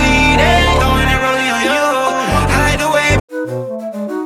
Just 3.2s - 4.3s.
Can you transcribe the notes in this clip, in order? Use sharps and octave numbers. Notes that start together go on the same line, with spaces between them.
D#4 B4
B2 C5
A3
E5
G#3 D5
D#4 F#4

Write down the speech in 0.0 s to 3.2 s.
bleeding. Throwing that rolling on you. I like the way it